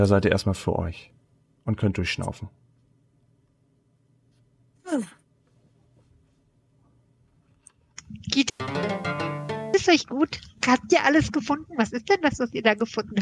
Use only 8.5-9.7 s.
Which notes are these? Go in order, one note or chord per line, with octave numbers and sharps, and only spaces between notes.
C3
C#3
D3 F3
G#3
G3
D3 F3
E3
A3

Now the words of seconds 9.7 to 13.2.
es euch gut? Habt ihr alles gefunden? Was ist denn das, was ihr da gefunden